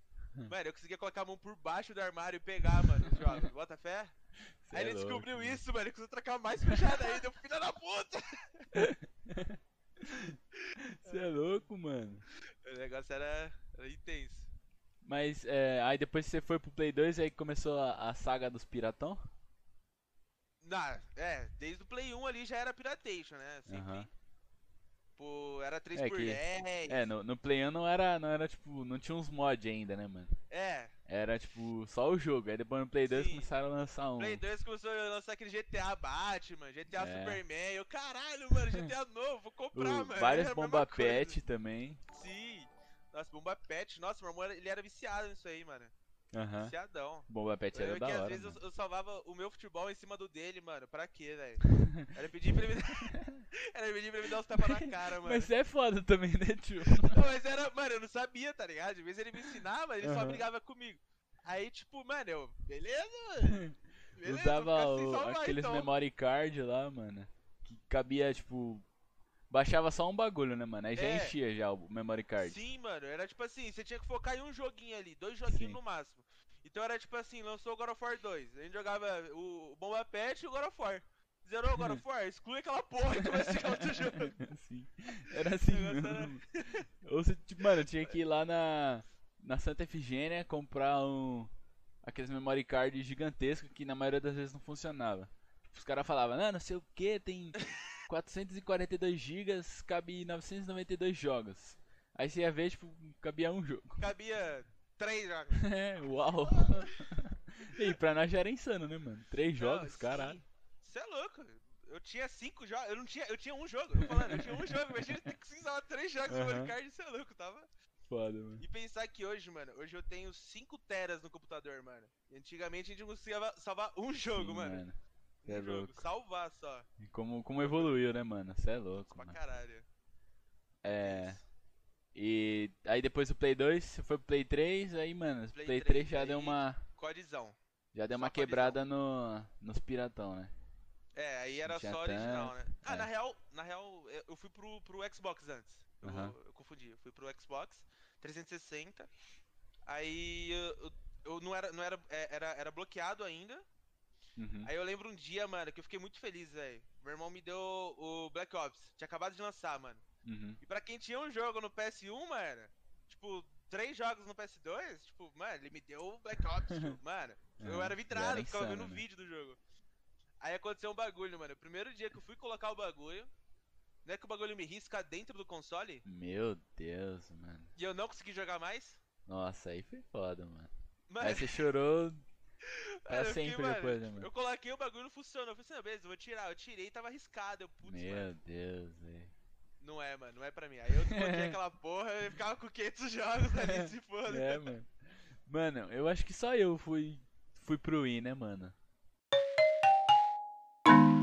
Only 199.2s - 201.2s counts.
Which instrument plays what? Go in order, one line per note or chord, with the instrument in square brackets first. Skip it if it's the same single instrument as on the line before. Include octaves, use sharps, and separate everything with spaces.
[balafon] C#5
D#5
G5
G#5
D#3 G#3 B3 D#4 B5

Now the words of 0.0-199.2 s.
Hum. Mano, eu conseguia colocar a mão por baixo do armário e pegar, mano, os jogos. Bota fé? Cê Aí é ele louco, descobriu mano. isso, mano. Ele conseguiu trocar mais fechado ainda. Eu, filho da puta! Você é louco, mano. O negócio era, era intenso. Mas, é, aí depois você foi pro Play 2 aí começou a, a saga dos piratão? Não, é, desde o Play 1 ali já era Piratation, né? Sempre. Aham. Tipo, era 3 É por que- 10. É, no, no Play 1 não era, não era tipo, não tinha uns mods ainda, né, mano? É, Era tipo só o jogo. Aí depois no Play 2 Sim. começaram a lançar um. Play 2 começou a lançar aquele GTA Batman, GTA É. Superman. Eu, caralho, mano, GTA novo, vou comprar, o- mano. várias bomba pet também. Sim. Nossa, bomba pet. Nossa, meu irmão, ele era viciado nisso aí, mano. Aham. Viciadão. Bomba pet era da que às hora. vezes mano. eu, eu salvava o meu futebol em cima do dele, mano. Pra quê, velho? Era pedir pra ele me dar... Era pedir pra ele me dar uns tapas na cara, mano. Mas você é foda também, né, tio? Não, mas era, mano, eu não sabia, tá ligado? De vez ele me ensinava, ele só Aham. brigava comigo. Aí, tipo, mano, eu, beleza, mano. Beleza, Usava o- salvar, aqueles então. memory card lá, mano. Que cabia, tipo. Baixava só um bagulho, né, mano? Aí já É. enchia já o memory card. Sim, mano, era tipo assim, você tinha que focar em um joguinho ali, dois joguinhos Sim. no máximo. Então era tipo assim, lançou o God of War 2, a gente jogava o, Bomba Pet e o God of War. Zerou o God of War, exclui aquela porra e começa a jogar outro jogo. Sim. Era assim O negócio era- mesmo. Ou você, tipo, mano, tinha que ir lá na, na Santa Efigênia comprar um. Aqueles memory card gigantescos que na maioria das vezes não funcionava. Os caras falavam, não, não sei o que, tem 442 gigas, cabe 992 jogos. Aí você ia ver, tipo, cabia um jogo. Cabia três jogos. É, uau. e pra nós já era insano, né, mano? Três jogos, caralho. Você é louco. Eu tinha cinco jogos, eu não tinha, eu tinha um jogo, eu tô falando, eu tinha um jogo, imagina ter que usar três jogos no Aham. memory card, você é louco, tava? Foda, mano. E pensar que hoje, mano, hoje eu tenho 5 teras no computador, mano. E antigamente a gente não conseguia salvar um jogo, Sim, mano. Cê é jogo, louco. salvar só. E como, como evoluiu, né, mano? Você é louco, Pra mano. caralho. É. E aí depois do Play 2, você foi pro Play 3, aí, mano, Play Play, 3 3 já deu uma. Codizão. Já deu Só uma codizão. quebrada no, nos piratão, né? É, aí era só original, né? tanto, Ah, é. na real, na real, eu fui pro, pro Xbox antes. Eu, Aham. eu confundi. Eu fui pro Xbox 360. Aí eu, eu- eu não era. Não era, é, era, era bloqueado ainda. Uhum. Aí eu lembro um dia, mano, que eu fiquei muito feliz, velho. Meu irmão me deu o Black Ops. Tinha acabado de lançar, mano. Uhum. E pra quem tinha um jogo no PS1, mano, tipo, três jogos no PS2, tipo, mano, ele me deu o Black Ops, tipo, mano. Eu Aham, era era ficava vendo né? vídeo do jogo. Aí aconteceu um bagulho, mano. O primeiro dia que eu fui colocar o bagulho, não é que o bagulho me risca dentro do console Meu Deus, mano. e eu não consegui jogar mais? Nossa, aí foi foda, mano. Mano, Aí você chorou pra eu fiquei, sempre mano, depois, né, mano? Eu coloquei o bagulho não funcionou. Eu falei assim, "Não, beleza, eu vou tirar. Eu tirei e tava arriscado. Eu, putz, Meu mano. Deus, velho. Não é, mano, não é pra mim. Aí eu desbloqueei aquela porra e ficava com 500 jogos ali, se foda. É, mano. Mano, eu acho que só eu fui, fui pro Wii, né, mano?